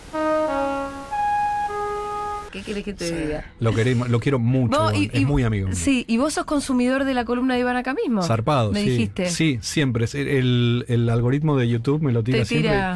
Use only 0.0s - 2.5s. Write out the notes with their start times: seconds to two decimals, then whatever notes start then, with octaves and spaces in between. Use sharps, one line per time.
0.14 D#4
0.48 C#4
1.12 G#5
1.69 G#4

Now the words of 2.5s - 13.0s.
¿Qué querés que te diga? Lo queremos, lo quiero mucho. Vos, Iván, es muy amigo. mío. Sí, y vos sos consumidor de la columna de Iván acá mismo. Zarpado, Me sí. dijiste. Sí, siempre. El, el- algoritmo de YouTube me lo tira, siempre